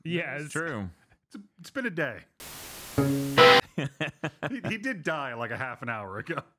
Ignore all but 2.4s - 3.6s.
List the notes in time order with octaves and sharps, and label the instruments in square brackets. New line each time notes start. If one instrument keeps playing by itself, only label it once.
[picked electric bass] C#3
[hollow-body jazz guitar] C#2 B4 B5 [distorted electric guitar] C3 G#3 [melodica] E5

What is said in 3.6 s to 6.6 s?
he, he did die like a half an hour ago.